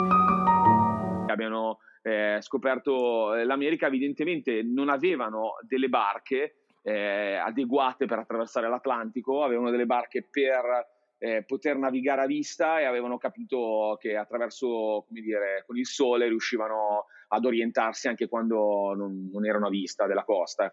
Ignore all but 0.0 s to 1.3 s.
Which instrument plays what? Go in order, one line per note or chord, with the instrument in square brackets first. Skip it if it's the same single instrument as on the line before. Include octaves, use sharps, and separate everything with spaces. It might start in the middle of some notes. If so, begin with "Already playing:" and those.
Already playing: [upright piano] F#3 D6
D#6
F#3 D6
A#5
A2 A#5
F#3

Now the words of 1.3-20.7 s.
abbiano eh, scoperto l'America. Evidentemente non avevano delle barche eh, adeguate per attraversare l'Atlantico avevano delle barche per eh, poter navigare a vista e avevano capito che attraverso, come dire, con il sole riuscivano ad orientarsi anche quando non, non erano a vista della costa.